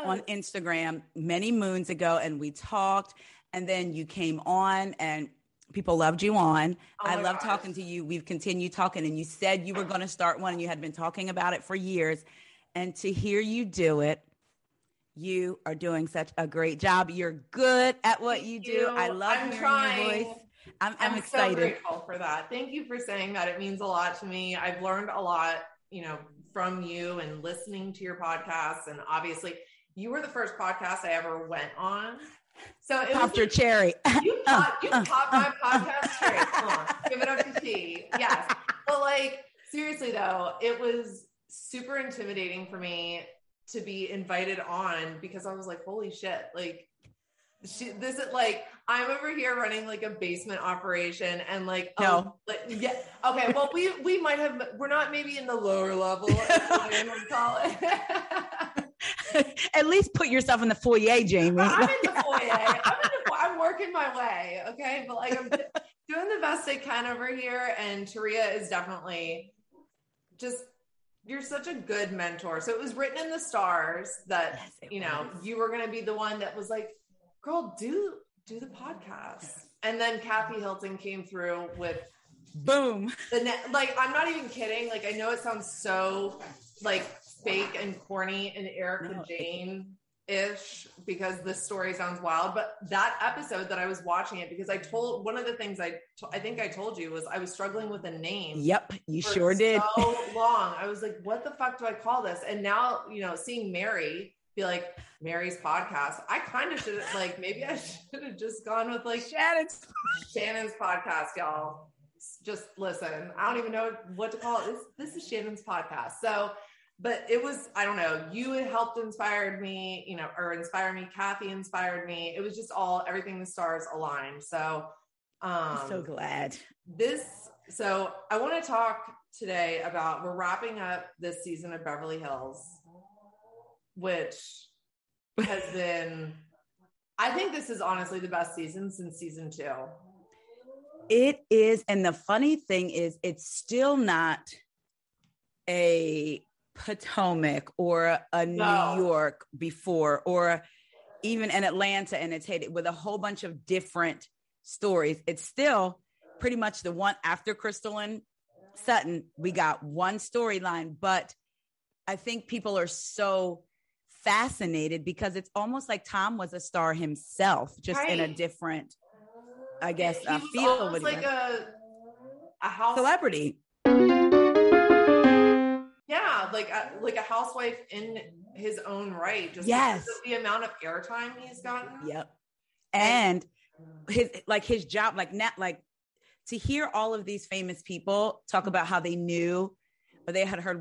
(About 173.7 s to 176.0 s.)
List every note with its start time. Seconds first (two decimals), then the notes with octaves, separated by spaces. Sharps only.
173.85 B3 C#4
174.00 F#4
174.09 C4 F4
174.32 D4 F#4
174.55 D#4 G#4
174.72 F4
174.90 F4
175.07 D4
175.24 C4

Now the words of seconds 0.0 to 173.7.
on Instagram many moons ago and we talked, and then you came on and people loved you on. Oh I love talking to you. We've continued talking, and you said you were going to start one and you had been talking about it for years. And to hear you do it, you are doing such a great job. You're good at what you Thank do. you. I love I'm hearing trying. your voice. I'm, I'm, so excited. grateful for that. Thank you for saying that. It means a lot to me. I've learned a lot, you know, from you and listening to your podcasts. And obviously, you were the first podcast I ever went on. So it Popped was your cherry. you caught you caught my podcast straight. Come on, give it up to T. Yes, but like seriously though, it was super intimidating for me to be invited on because I was like, holy shit, like. She, this is like I'm over here running like a basement operation and like No. um, like, yeah okay well we we might have we're not maybe in the lower level as Ryan call it At least put yourself in the foyer, Jamie. I'm in the foyer. I'm, in the, I'm working my way. Okay. But like I'm doing the best I can over here. And Taria is definitely just, you're such a good mentor. So it was written in the stars that, Yes, you know, was. you were going to be the one that was like, girl, do, do the podcast. And then Kathy Hilton came through with Boom. the net like i'm not even kidding like i know it sounds so like fake and corny and erika No, it- jayne ish because this story sounds wild but that episode that i was watching it because i told one of the things i to- i think i told you was i was struggling with a name Yep, you sure did. so long i was like what the fuck do i call this and now you know seeing mary be like mary's podcast i kind of should like maybe i should have just gone with like Shannon's Shannon's podcast, y'all. Just listen. I don't even know what to call it. This, this is Shannon's podcast. So, but it was, I don't know, you helped inspired me, you know, or inspire me. Kathy inspired me. It was just all, everything the stars aligned. So, um, I'm so glad. this, so I want to talk today about, we're wrapping up this season of Beverly Hills, which has been, I think this is honestly the best season since season two. It is, and the funny thing is, it's still not a Potomac or a No. New York before, or even an Atlanta, and it's hated with a whole bunch of different stories. It's still pretty much the one after Crystal and Sutton. We got one storyline, but I think people are so fascinated because it's almost like Tom was a star himself, just in a different, I guess, he uh, feel with like a a celebrity.